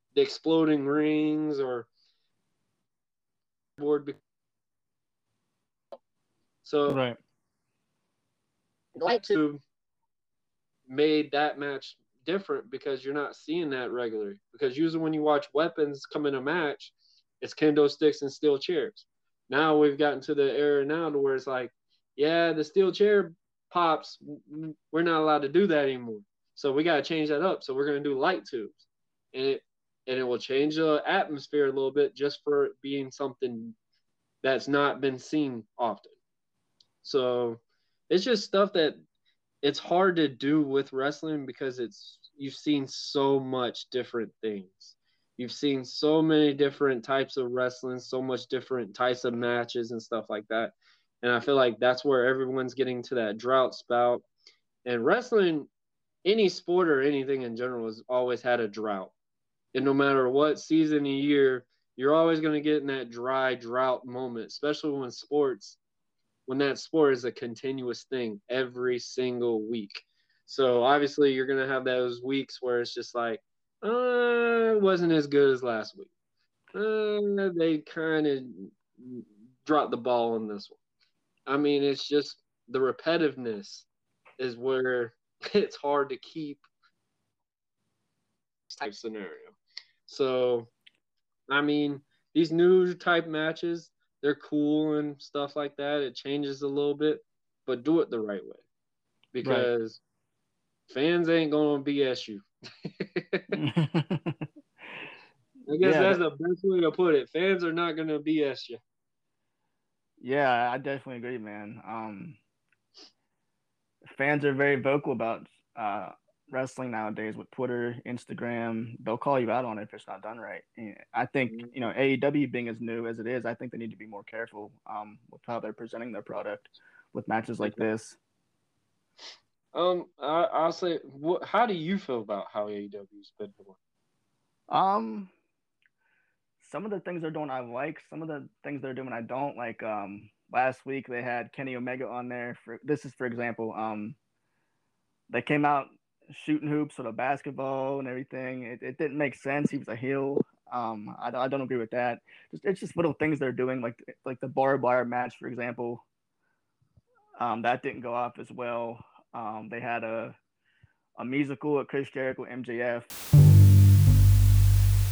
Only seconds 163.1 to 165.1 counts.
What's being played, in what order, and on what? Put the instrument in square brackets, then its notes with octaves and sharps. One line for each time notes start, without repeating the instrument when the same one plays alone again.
[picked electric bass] G2 D3
G1